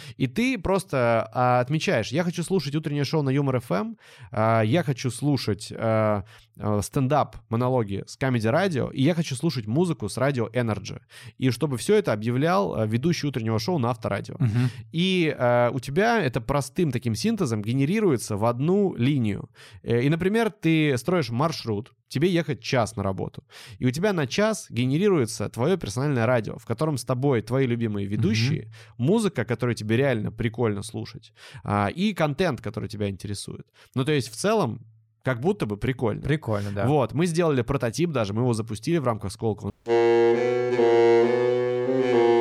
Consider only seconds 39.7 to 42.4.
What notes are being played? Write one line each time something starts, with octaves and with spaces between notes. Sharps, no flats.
A#2
B2
B2
A#2
B2
C3
B2
A#2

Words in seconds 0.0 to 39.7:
И ты просто а, отмечаешь, я хочу слушать утреннее шоу на Юмор FM, а, я хочу слушать а, а, стендап, монологи с Comedy Radio, и я хочу слушать музыку с радио Energy. И чтобы все это объявлял а, ведущий утреннего шоу на Авторадио. Мгм. И э, у тебя это простым таким синтезом генерируется в одну линию. Э, И, например, ты строишь маршрут, тебе ехать час на работу. И у тебя на час генерируется твое персональное радио, в котором с тобой твои любимые ведущие, музыка, которую тебе реально прикольно слушать, а, и контент, который тебя интересует. Ну, то есть, в целом, как будто бы прикольно. Прикольно, да. Вот, мы сделали прототип даже, мы его запустили в рамках Сколково.